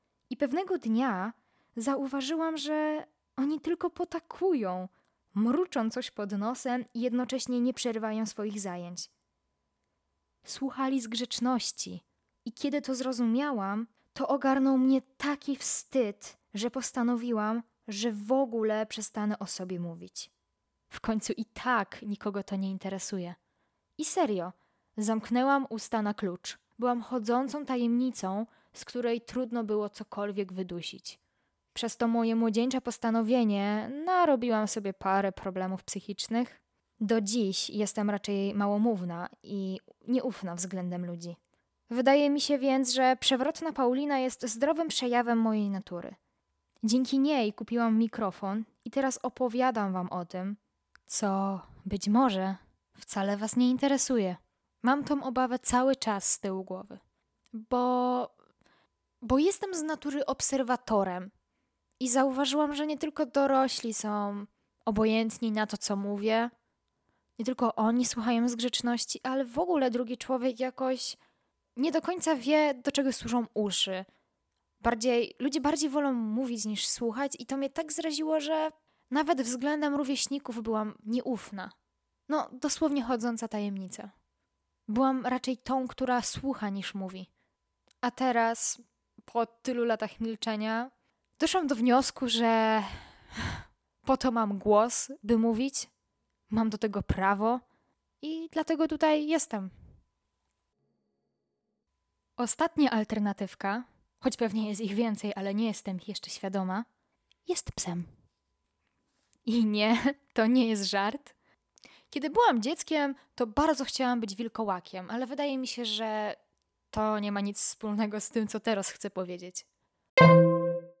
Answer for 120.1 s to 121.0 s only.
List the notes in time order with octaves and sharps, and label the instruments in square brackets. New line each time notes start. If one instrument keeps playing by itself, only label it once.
[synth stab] E3 C5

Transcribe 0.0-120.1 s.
I pewnego dnia zauważyłam, że oni tylko potakują, mruczą coś pod nosem i jednocześnie nie przerywają swoich zajęć. Słuchali z grzeczności, i kiedy to zrozumiałam, to ogarnął mnie taki wstyd, że postanowiłam, że w ogóle przestanę o sobie mówić. W końcu i tak nikogo to nie interesuje. I serio, zamknęłam usta na klucz. Byłam chodzącą tajemnicą, z której trudno było cokolwiek wydusić. Przez to moje młodzieńcze postanowienie narobiłam sobie parę problemów psychicznych. Do dziś jestem raczej małomówna i nieufna względem ludzi. Wydaje mi się więc, że przewrotna Paulina jest zdrowym przejawem mojej natury. Dzięki niej kupiłam mikrofon i teraz opowiadam wam o tym, co być może wcale was nie interesuje. Mam tą obawę cały czas z tyłu głowy, bo, bo jestem z natury obserwatorem i zauważyłam, że nie tylko dorośli są obojętni na to, co mówię, nie tylko oni słuchają z grzeczności, ale w ogóle drugi człowiek jakoś nie do końca wie, do czego służą uszy. Bardziej, ludzie bardziej wolą mówić niż słuchać, i to mnie tak zraziło, że nawet względem rówieśników byłam nieufna. No, dosłownie chodząca tajemnica. Byłam raczej tą, która słucha niż mówi. A teraz, po tylu latach milczenia, doszłam do wniosku, że po to mam głos, by mówić, mam do tego prawo i dlatego tutaj jestem. Ostatnia alternatywka, choć pewnie jest ich więcej, ale nie jestem ich jeszcze świadoma, jest psem. I nie, to nie jest żart. Kiedy byłam dzieckiem, to bardzo chciałam być wilkołakiem, ale wydaje mi się, że to nie ma nic wspólnego z tym, co teraz chcę powiedzieć.